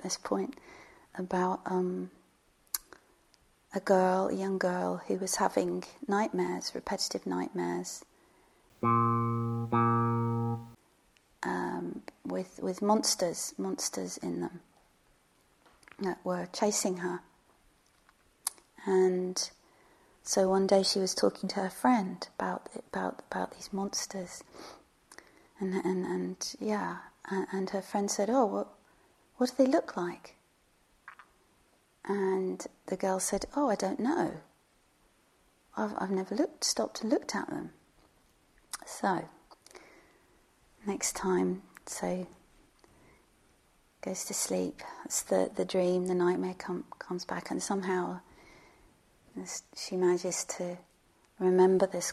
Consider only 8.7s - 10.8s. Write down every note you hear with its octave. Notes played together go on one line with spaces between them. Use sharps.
A#2
A#2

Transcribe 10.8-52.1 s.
um, with with monsters, monsters in them that were chasing her. And so one day she was talking to her friend about about about these monsters, and and and yeah, and, her friend said, "Oh, what what do they look like?" And the girl said, "Oh, I don't know. I've I've never looked stopped and looked at them." So next time, so goes to sleep. It's the, the dream, the nightmare com- comes back, and somehow she manages to remember this